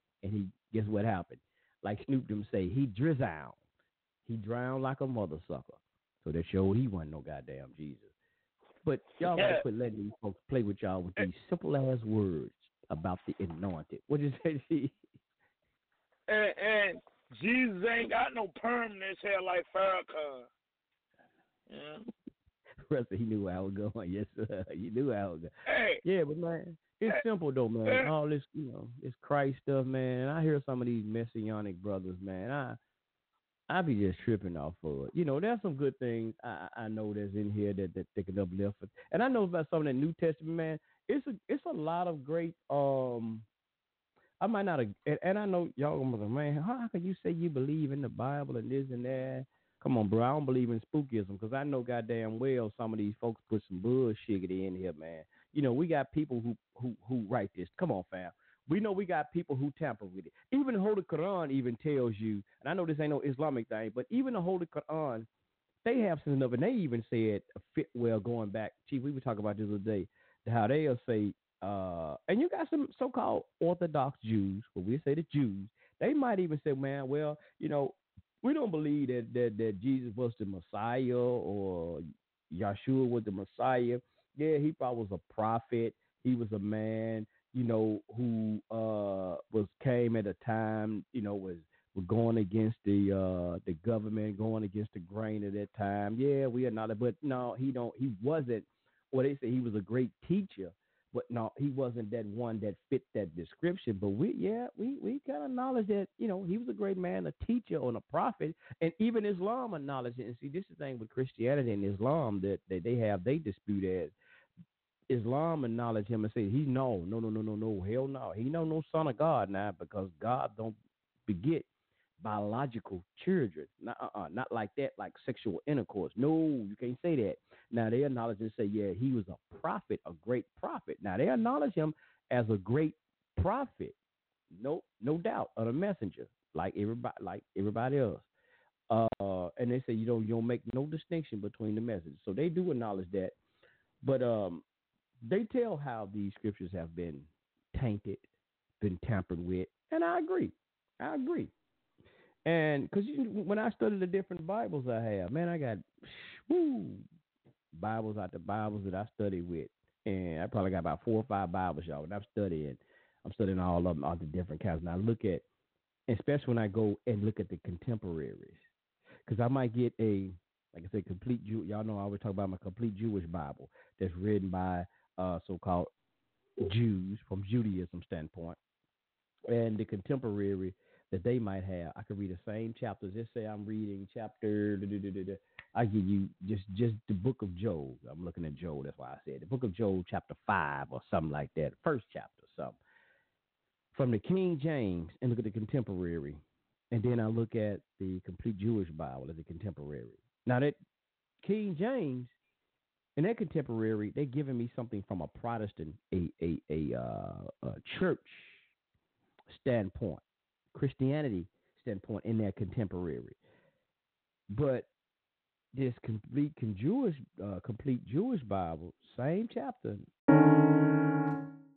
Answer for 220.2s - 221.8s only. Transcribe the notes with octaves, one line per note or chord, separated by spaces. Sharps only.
D3 D#3 C#4 A#4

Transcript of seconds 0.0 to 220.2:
And he guess what happened? Like Snoop them say, he drizzled. He drowned like a mother sucker. So that showed he wasn't no goddamn Jesus. But y'all yeah. gotta quit letting these folks play with y'all with these simple ass words about the anointed. What did you say? and, and Jesus ain't got no perm in his hair like Farrakhan. Yeah. Professor, he knew I was going. Yes, sir. He knew I was going. Hey. Yeah, but man, it's simple though, man. All this, you know, this Christ stuff, man. I hear some of these messianic brothers, man. I I be just tripping off of it. You know, there's some good things I, I know that's in here that, that they can uplift. And I know about some of the New Testament, man. It's a it's a lot of great um I might not have, and, and I know y'all gonna be like, man, how can you say you believe in the Bible and this and that? Come on, bro. I don't believe in spookism because I know goddamn well some of these folks put some bullshit in here, man. You know, we got people who who who write this. Come on, fam. We know we got people who tamper with it. Even the Holy Quran even tells you, and I know this ain't no Islamic thing, but even the Holy Quran, they have something of it. They even said fit well going back. Chief, we were talking about this other day, how they'll say, uh, and you got some so-called Orthodox Jews, but we say the Jews. They might even say, man, well, you know, we don't believe that, that that Jesus was the Messiah or Yeshua was the Messiah. Yeah, he probably was a prophet. He was a man, you know, who uh was came at a time, you know, was was going against the uh the government, going against the grain at that time. Yeah, we are not, but no, he don't. He wasn't. Or they say he was a great teacher, but no, he wasn't that one that fit that description. But we, yeah, we we kind of acknowledge that you know he was a great man, a teacher, and a prophet, and even Islam acknowledged it. And see, this is the thing with Christianity and Islam that, that they have they dispute as Islam acknowledge him and say he no no no no no no hell no he no no son of God now because God don't beget biological children not uh-uh, not like that like sexual intercourse no you can't say that now they acknowledge and say yeah he was a prophet a great prophet. Now they acknowledge him as a great prophet. No no doubt of a messenger like everybody like everybody else. Uh and they say you don't you don't make no distinction between the messages so they do acknowledge that. But um they tell how these scriptures have been tainted, been tampered with, and I agree. I agree. And because when I study the different Bibles I have, man, I got woo Bibles out the Bibles that I study with, and I probably got about four or five Bibles, y'all. And I'm studying, I'm studying all of them, all the different kinds. And I look at, especially when I go and look at the contemporaries, because I might get a, like I said, complete Jew. Y'all know I always talk about my complete Jewish Bible that's written by uh, so-called Jews from Judaism standpoint, and the contemporary that they might have. I could read the same chapters. Let's say I'm reading chapter. I give you just just the book of Job. I'm looking at Job. That's why I said the book of Job, chapter five or something like that. First chapter, something from the King James, and look at the contemporary, and then I look at the complete Jewish Bible as a contemporary. Now that King James and that contemporary, they're giving me something from a Protestant, a a a, uh, a church standpoint, Christianity standpoint in their contemporary. But this complete Jewish, uh, complete Jewish Bible, same chapter